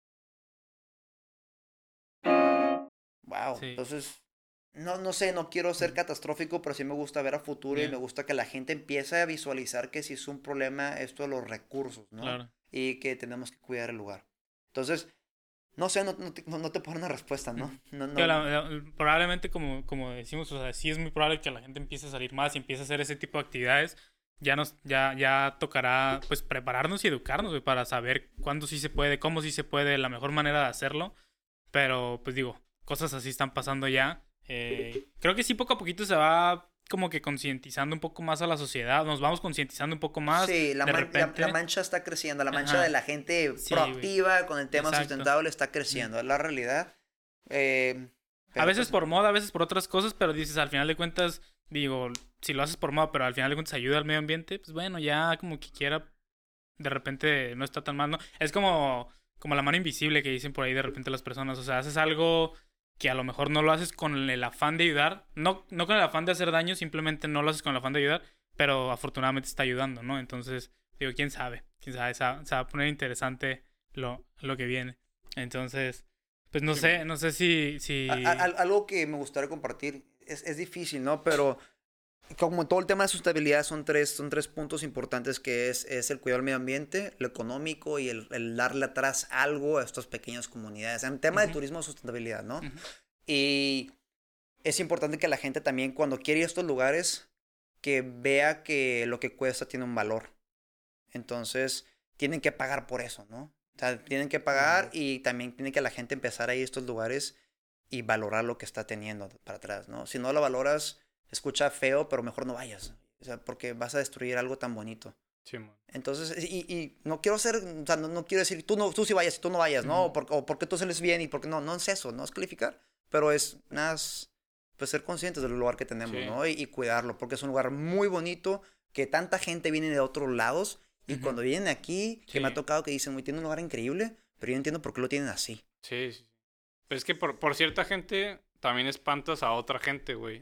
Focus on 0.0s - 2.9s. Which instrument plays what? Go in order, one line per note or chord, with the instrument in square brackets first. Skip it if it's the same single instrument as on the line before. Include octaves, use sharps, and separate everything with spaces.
[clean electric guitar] F2 F3 F4 [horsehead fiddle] C#4 D#5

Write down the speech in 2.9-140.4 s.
wow. Sí. Entonces, no, no sé, no quiero ser catastrófico, pero sí me gusta ver a futuro y me gusta que la gente empiece a visualizar que si es un problema esto de los recursos, ¿no? Claro. Y que tenemos que cuidar el lugar. Entonces, no sé, no, no te, no- no te dar una respuesta, ¿no? no, no la- la- probablemente, como, como decimos, o sea, sí es muy probable que la gente empiece a salir más y empiece a hacer ese tipo de actividades. Ya nos, ya, ya tocará pues prepararnos y educarnos güey, para saber cuándo sí se puede, cómo sí se puede, la mejor manera de hacerlo. Pero, pues digo, cosas así están pasando ya. Eh, creo que sí, poco a poquito se va como que concientizando un poco más a la sociedad. Nos vamos concientizando un poco más. Sí, la, man- repente- la mancha está creciendo, la mancha Ajá. de la gente Sí, proactiva con el tema Exacto. sustentable está creciendo, es la realidad. Eh, a veces pues, por moda, a veces por otras cosas, pero dices, al final de cuentas, digo, si lo haces por moda, pero al final de cuentas ayuda al medio ambiente, pues bueno, ya como que quiera, de repente no está tan mal, ¿no? Es como, como la mano invisible que dicen por ahí de repente las personas, o sea, haces algo que a lo mejor no lo haces con el afán de ayudar, no, no con el afán de hacer daño, simplemente no lo haces con el afán de ayudar, pero afortunadamente está ayudando, ¿no? Entonces, digo, quién sabe, quién sabe, se va, a poner interesante lo, lo que viene. Entonces, pues no sé, no sé si... si... a- a- al- algo que me gustaría compartir, es, es difícil, ¿no? Pero como todo el tema de sustentabilidad son tres, son tres puntos importantes que es, es el cuidado del medio ambiente, lo económico y el, el darle atrás algo a estas pequeñas comunidades. En tema de Ujú. turismo sustentabilidad, ¿no? Ujú. Y es importante que la gente también cuando quiere ir a estos lugares, que vea que lo que cuesta tiene un valor. Entonces, tienen que pagar por eso, ¿no? O sea, tienen que pagar y también tiene que la gente empezar a ir a estos lugares y valorar lo que está teniendo para atrás, ¿no? Si no lo valoras, escucha feo, pero mejor no vayas. O sea, porque vas a destruir algo tan bonito. Simón. Entonces, y, y no quiero ser, o sea, no, no quiero decir, tú, no, tú sí vayas y tú no vayas, ¿no? O, por- o porque tú sales bien y porque no, no es eso, no es calificar, pero es más, pues ser conscientes del lugar que tenemos, Sí. ¿no? Y, y cuidarlo, porque es un lugar muy bonito, que tanta gente viene de otros lados y Ujú. cuando vienen aquí, que Sí. me ha tocado que dicen, muy tiene un lugar increíble, pero yo no entiendo por qué lo tienen así. Sí, sí. sí. Pero es que por, por cierta gente también espantas a otra gente, güey.